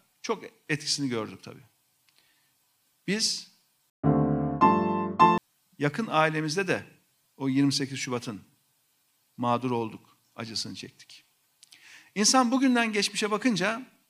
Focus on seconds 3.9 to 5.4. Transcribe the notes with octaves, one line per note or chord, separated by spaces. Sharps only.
D#2 D3 A3 C4
G2 F3 A3 A5 C6
F3 A3 A5 C6